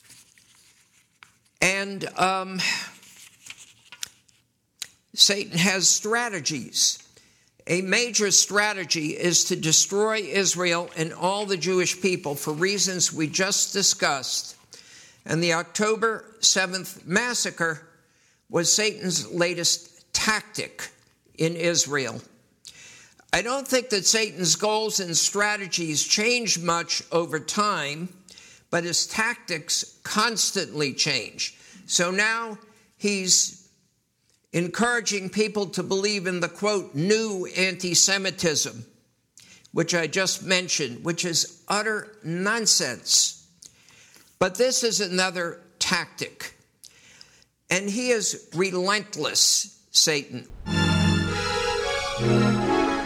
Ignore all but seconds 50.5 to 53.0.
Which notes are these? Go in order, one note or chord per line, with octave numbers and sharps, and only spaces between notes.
F#2 E3 G#3 A5 F6 A6
G#4 A#4 B4 G#5 E6 F6
C#5 F#5 G#5 C#6 D6
B2 G#3 F4 A#4 E6
C#4 E4 F#4 G#4 A4 G#5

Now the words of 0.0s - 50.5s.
And um, Satan has strategies. A major strategy is to destroy Israel and all the Jewish people for reasons we just discussed. And the October 7th massacre was Satan's latest tactic in Israel. I don't think that Satan's goals and strategies change much over time, but his tactics constantly change. So now he's encouraging people to believe in the quote, new anti Semitism, which I just mentioned, which is utter nonsense. But this is another tactic. And he is relentless, Satan.